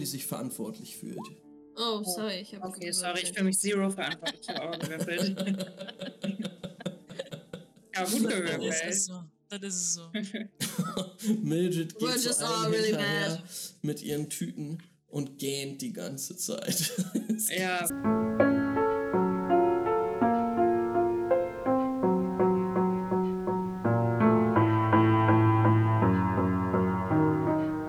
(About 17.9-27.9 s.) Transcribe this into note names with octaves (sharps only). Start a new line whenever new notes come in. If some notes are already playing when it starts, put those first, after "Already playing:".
Already playing: C#4
A3
C#4
A4
F#3
F4
A4
A#3
F4
F4
C5
C4
F#3
F#3
F#3
F#3
F#3
A#2
A3
A2
A2
A2
A2
F#2
F#2
F#2
D#3
D#4